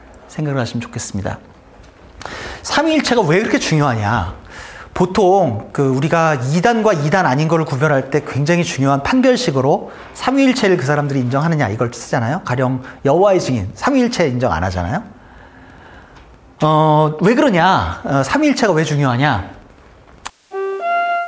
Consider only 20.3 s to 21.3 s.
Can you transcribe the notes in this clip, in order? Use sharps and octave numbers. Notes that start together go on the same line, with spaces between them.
G4
F5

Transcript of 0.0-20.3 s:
생각을 하시면 좋겠습니다. 삼위일체가 왜 그렇게 중요하냐? 보통 그 우리가 2단과 2단 아닌 거를 구별할 때 굉장히 중요한 판별식으로 삼위일체를 그 사람들이 인정하느냐 이걸 쓰잖아요. 가령 여호와의 증인 삼위일체 인정 안 하잖아요. 어, 왜 그러냐? 어, 삼위일체가 왜 중요하냐?